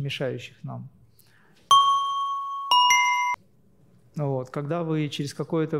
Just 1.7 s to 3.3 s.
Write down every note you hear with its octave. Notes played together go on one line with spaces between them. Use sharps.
C#6
B5
C7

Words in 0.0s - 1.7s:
мешающих нам.